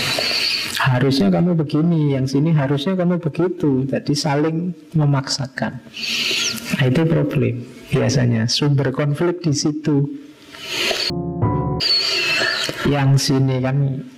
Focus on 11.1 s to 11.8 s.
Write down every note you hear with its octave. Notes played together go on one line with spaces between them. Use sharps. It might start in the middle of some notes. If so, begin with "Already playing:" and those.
Already playing: E2 C#3 F3
E1 D2 C#3 B5